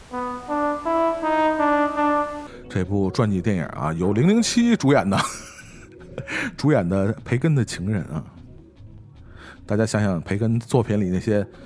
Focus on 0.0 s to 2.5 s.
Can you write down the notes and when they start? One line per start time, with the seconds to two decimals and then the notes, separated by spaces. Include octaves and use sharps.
0.12 B3
0.49 D4
0.86 E4
1.23 D#4
1.59 D4
1.96 D4